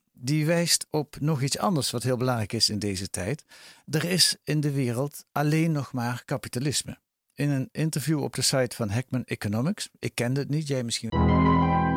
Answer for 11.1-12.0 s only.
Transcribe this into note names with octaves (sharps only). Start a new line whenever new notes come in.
E2 B2 G#3 C4 B5
C6
B5
G5